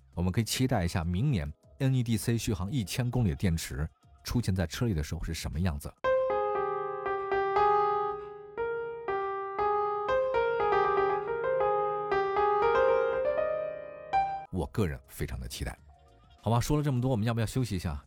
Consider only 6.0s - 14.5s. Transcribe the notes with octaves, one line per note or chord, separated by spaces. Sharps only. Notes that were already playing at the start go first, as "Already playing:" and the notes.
C5
G#4
G4
G4
G4
G#4
A#4
G4
G#4
C5
A#4
G#4
G4
G4
G4
G#4
A#4
C5
G#4
G4
G#4
A#4
C5
A#4
C5
D5
D#5
G5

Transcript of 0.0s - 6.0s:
我们可以期待一下，明年 NEDC 续航一千公里的电池 出现在车里的时候是什么样子。